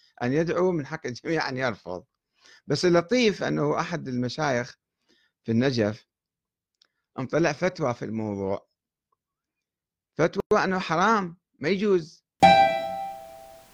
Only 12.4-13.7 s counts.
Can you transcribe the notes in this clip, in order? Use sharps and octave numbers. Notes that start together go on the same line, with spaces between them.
E5 G5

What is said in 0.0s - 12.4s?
أن يدعو من حق الجميع أن يرفض. بس اللطيف أنه أحد المشايخ في النجف مطلع فتوى في الموضوع. فتوى أنه حرام ما يجوز.